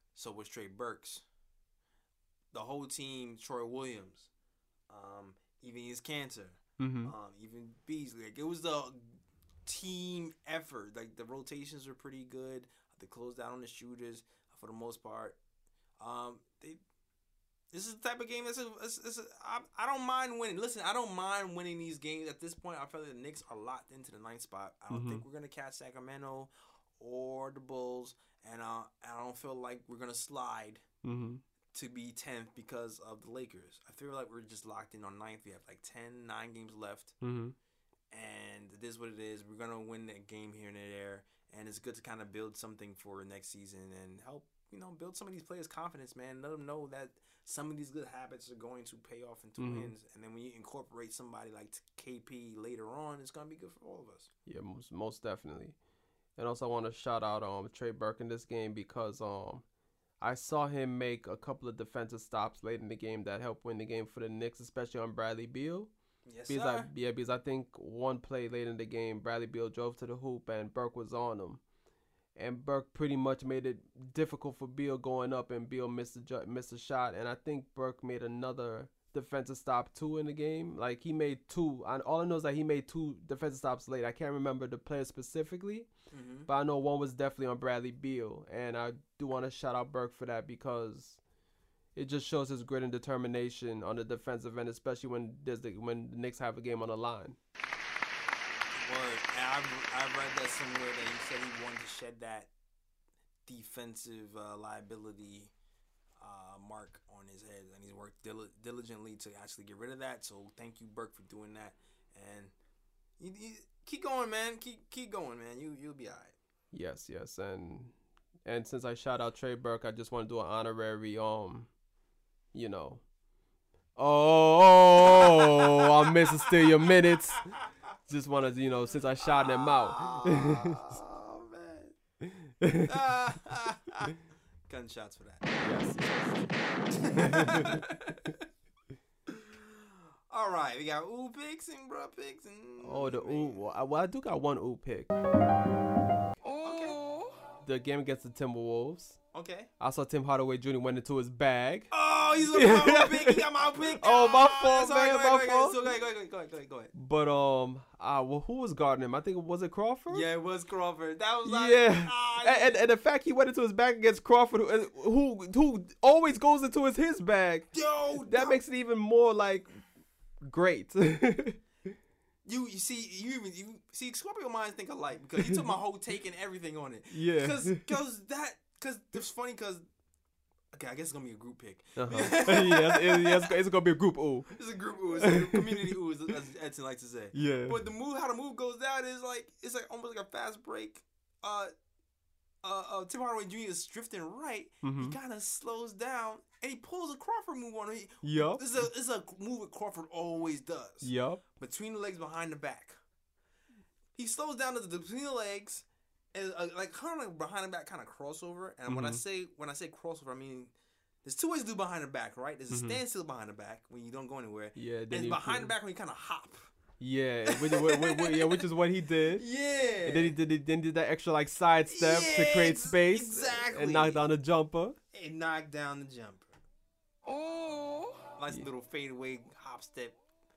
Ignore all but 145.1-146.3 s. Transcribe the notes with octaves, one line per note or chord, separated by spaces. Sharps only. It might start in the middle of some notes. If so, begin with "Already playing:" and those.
Already playing: G3 D#5
C#5
G#2 D#5
F5
G5
G3
G#2 F5
F5